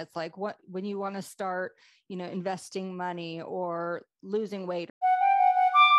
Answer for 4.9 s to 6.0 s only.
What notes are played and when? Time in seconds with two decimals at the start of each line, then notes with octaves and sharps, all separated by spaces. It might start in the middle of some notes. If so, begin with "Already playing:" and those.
5.02 F#5
5.20 G5
5.39 F#5
5.55 F#5
5.74 D6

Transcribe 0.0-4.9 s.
It's like what when you want to start, you know, investing money or losing weight